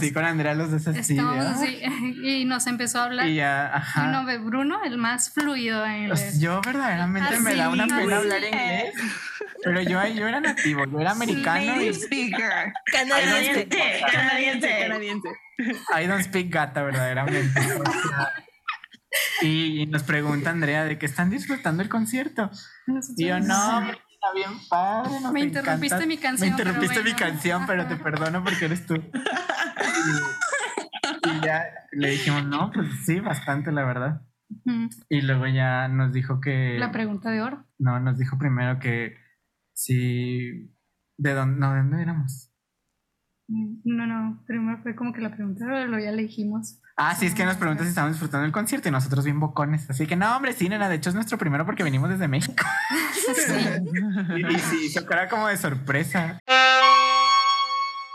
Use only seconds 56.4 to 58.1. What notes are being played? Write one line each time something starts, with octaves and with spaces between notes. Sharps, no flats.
C4
C#6